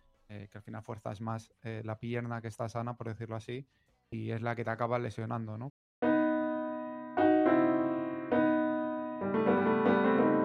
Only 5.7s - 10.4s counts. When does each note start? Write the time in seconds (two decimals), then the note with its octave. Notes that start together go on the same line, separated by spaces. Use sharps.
6.02 B3 D#4
7.17 D#4 F#4
7.46 C4 E4
8.32 B3 D#4
9.21 G3
9.34 A3
9.46 G3 B3
9.57 G3
9.66 A3
9.85 G3 B3
10.04 A3 C4
10.19 B3 D#4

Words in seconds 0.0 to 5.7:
Que al final fuerzas más la pierna que está sana, por decirlo así, y es la que te acaba lesionando, ¿no?